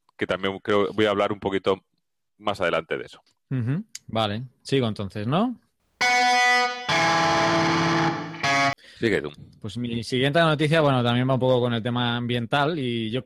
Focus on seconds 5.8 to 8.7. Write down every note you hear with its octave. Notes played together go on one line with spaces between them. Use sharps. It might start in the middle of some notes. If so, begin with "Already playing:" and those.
B4 F#5
D3 E3
C#3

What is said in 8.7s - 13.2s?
Sigue tú. Pues mi siguiente noticia, bueno, también va un poco con el tema ambiental y yo